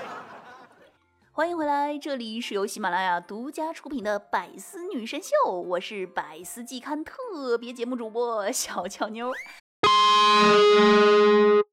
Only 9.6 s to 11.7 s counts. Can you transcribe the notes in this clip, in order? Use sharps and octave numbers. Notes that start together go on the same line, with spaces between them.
G#4 C6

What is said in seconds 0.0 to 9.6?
欢迎回来，这里是由喜马拉雅独家出品的《百思女神秀》，我是百思季刊特别节目主播小俏妞。